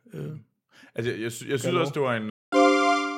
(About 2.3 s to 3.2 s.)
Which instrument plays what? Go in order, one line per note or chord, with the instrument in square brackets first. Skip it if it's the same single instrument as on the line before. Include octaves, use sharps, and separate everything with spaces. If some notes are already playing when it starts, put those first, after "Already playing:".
[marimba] D4 G4 C5 [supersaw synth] F5 C6 D6